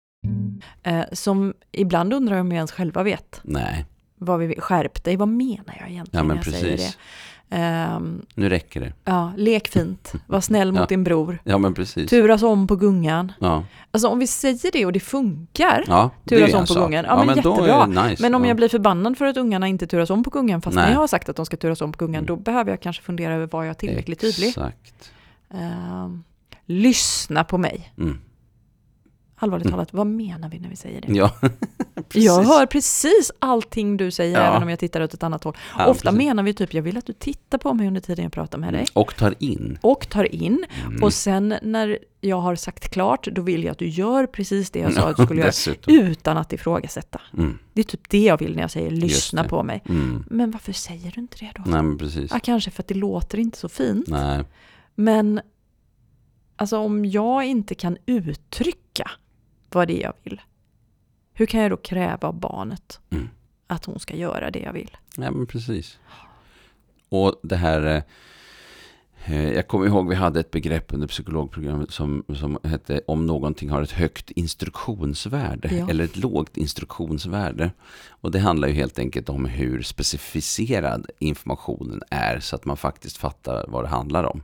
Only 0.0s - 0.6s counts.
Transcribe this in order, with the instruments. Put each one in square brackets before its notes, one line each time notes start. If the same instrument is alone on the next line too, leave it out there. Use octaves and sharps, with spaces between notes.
[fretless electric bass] A2 G3 A#3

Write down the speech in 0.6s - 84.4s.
ah. eh, som ibland undrar om vi ens själva vet. Nej. Vad vi skärp dig, vad menar jag egentligen ja, men när jag precis. säger det? Um, nu räcker det. Ja, lek fint, var snäll mot ja. din bror. Ja, men precis. Turas om på gungan. Ja. Alltså om vi säger det och det funkar, ja, turas om på sak. gungan, ja, ja men, men jättebra. Nice. Men om jag blir förbannad för att ungarna inte turas om på gungan, fast Nej. jag har sagt att de ska turas om på gungan, mm. då behöver jag kanske fundera över var jag är tillräckligt Exakt. tydlig. Exakt. Lyssna på mig. Mm. Allvarligt talat, vad menar vi när vi säger det? Ja, jag hör precis allting du säger, ja. även om jag tittar åt ett annat håll. Ja, Ofta precis. menar vi typ, jag vill att du tittar på mig under tiden jag pratar med dig. Mm. Och tar in. Och tar in. Mm. Och sen när jag har sagt klart, då vill jag att du gör precis det jag sa att du skulle göra, utan att ifrågasätta. Mm. Det är typ det jag vill när jag säger lyssna på mig. Mm. Men varför säger du inte det då? Nej, precis. Ja, kanske för att det låter inte så fint. Nej. Men Alltså om jag inte kan uttrycka vad det är jag vill, hur kan jag då kräva av barnet mm. att hon ska göra det jag vill? Ja, men precis. Och det här, eh, jag kommer ihåg vi hade ett begrepp under psykologprogrammet som, som hette om någonting har ett högt instruktionsvärde ja. eller ett lågt instruktionsvärde. Och det handlar ju helt enkelt om hur specificerad informationen är så att man faktiskt fattar vad det handlar om.